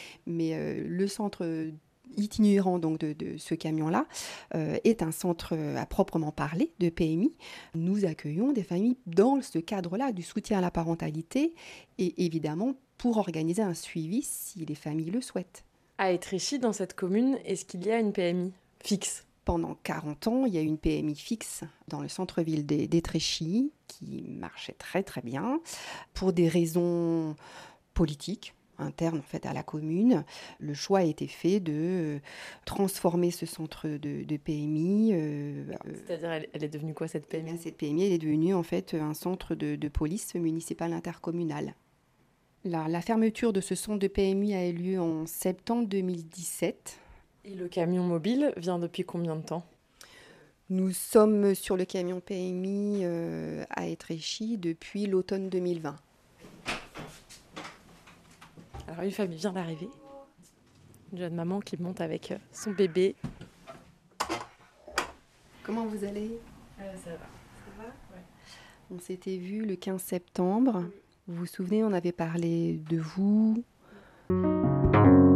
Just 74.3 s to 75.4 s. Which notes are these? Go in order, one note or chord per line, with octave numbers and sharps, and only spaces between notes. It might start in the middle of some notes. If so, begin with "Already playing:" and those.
Already playing: F#2 F#3
D#4
C#3
F#2 F#3
G#2
F#2 C4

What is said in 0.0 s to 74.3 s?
Mais euh, le centre itinérant donc de, ce camion-là euh, est un centre à proprement parler de PMI. Nous accueillons des familles dans ce cadre-là du soutien à la parentalité et évidemment pour organiser un suivi si les familles le souhaitent. À Étréchy, dans cette commune, est-ce qu'il y a une PMI fixe? Pendant 40 ans, il y a eu une PMI fixe dans le centre-ville d'Étréchy qui marchait très très bien pour des raisons politiques interne en fait à la commune, le choix a été fait de euh, transformer ce centre de, PMI. Euh, euh, C'est-à-dire, elle, est devenue quoi cette PMI Cette PMI, elle est devenue en fait un centre de, police municipale intercommunale. la, la fermeture de ce centre de PMI a eu lieu en septembre 2017. Et le camion mobile vient depuis combien de temps? Nous sommes sur le camion PMI euh, à Étréchy depuis l'automne 2020. Alors une famille vient d'arriver. Une jeune maman qui monte avec euh, son bébé. Comment vous allez? Euh, ça va. Ça va? On s'était vu le 15 septembre. Vous vous souvenez, on avait parlé de vous.